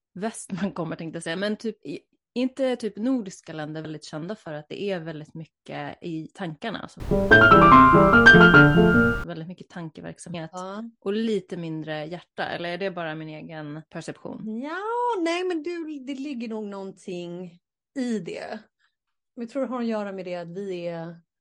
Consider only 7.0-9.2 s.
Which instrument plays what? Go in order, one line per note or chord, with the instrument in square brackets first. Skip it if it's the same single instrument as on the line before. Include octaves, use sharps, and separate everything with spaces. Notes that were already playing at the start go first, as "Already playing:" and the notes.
[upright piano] G3
A2 G6
F6
E3 G3 E6
D6
C3 C6
E3 G3
A#2 F6
G6
F3 A3
F6
D3 F6
F3 A3
A#2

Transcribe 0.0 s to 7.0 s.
väst man kommer tänkte jag säga, men typ inte typ nordiska länder väldigt kända för att det är väldigt mycket i tankarna, alltså